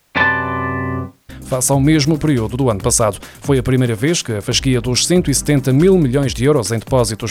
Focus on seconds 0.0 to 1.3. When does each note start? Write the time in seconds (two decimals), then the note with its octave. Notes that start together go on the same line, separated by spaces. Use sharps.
0.16 F#2 C3 B4 D5 A5 C6